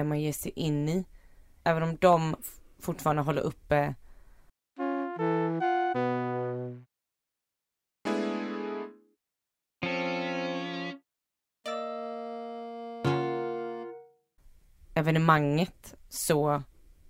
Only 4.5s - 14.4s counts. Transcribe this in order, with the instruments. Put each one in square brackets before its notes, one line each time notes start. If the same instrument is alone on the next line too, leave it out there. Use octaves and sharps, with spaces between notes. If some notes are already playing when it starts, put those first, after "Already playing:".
[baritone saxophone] C#4 [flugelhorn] F4
[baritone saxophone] E3 [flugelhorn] A4
[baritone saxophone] F4 [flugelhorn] F#5
[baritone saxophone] B2 [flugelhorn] B3
[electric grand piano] G#3 A3 B3 D4 E4 G#4
[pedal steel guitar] F3 A4 [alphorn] C4 [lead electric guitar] C#4
[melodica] A#3 [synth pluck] D5 [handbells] D#5 E6
[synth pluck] C#3 C#4 [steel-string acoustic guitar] F4 [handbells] A#4 F#5